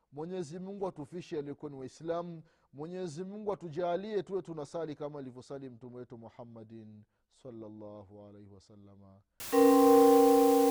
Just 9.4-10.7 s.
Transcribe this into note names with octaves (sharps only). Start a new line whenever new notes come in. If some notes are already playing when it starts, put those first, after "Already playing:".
C#4 A#4 B4 G5 C6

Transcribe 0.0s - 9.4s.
mwenyezi mungu atufishe aliyekuwa ni waislamu mwenyezi mungu atujaalie tuwe tunasali kama alivyosali mtume wetu muhammadin salllahu alaihi wasalama